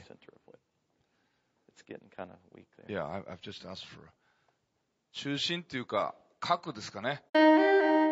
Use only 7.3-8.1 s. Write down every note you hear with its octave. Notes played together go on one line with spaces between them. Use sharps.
D#4
G4
D#4